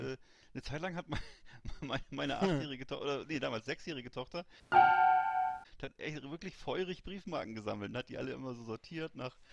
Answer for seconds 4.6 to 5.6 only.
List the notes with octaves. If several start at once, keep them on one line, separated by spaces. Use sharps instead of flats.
F#5 G5 A5 F6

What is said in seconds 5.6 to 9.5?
hat echt wirklich feurig Briefmarken gesammelt und hat die alle immer so sortiert nach,